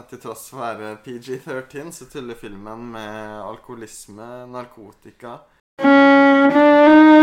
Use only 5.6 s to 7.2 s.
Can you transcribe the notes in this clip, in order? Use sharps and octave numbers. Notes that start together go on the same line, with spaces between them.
C#4
D4
D#4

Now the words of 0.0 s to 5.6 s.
Til tross for å være PG-13 så tuller filmen med alkoholisme, narkotika,